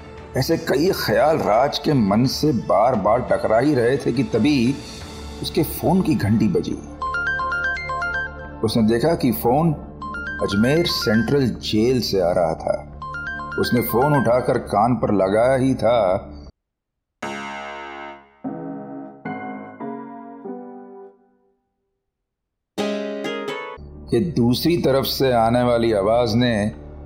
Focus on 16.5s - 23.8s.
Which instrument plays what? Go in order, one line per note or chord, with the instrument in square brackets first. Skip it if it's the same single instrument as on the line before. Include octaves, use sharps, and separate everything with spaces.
[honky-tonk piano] C#2
C#2 E3
G#1 C#3 F#5 F#6 C7
C#3 A#3 B5
G3 B3
[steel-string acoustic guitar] G#3 C#4 G4 [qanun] D#5 E5 G#5
[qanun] G#4 A#4
A4 B4 C#5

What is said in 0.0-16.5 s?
ऐसे कई ख्याल राज के मन से बार बार टकरा ही रहे थे कि तभी उसके फ़ोन की घंटी बजी। उसने देखा कि फ़ोन अजमेर सेंट्रल जेल से आ रहा था। उसने फ़ोन उठाकर कान पर लगाया ही था